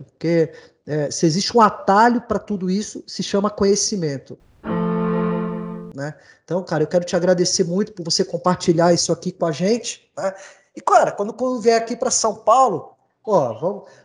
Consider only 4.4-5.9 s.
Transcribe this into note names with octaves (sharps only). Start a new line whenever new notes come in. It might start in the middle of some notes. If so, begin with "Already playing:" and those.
F3 A3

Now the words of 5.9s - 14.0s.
Né? Então, cara, eu quero te agradecer muito por você compartilhar isso aqui com a gente. Né? E, cara, quando, quando vier aqui para São Paulo, ó, vamos,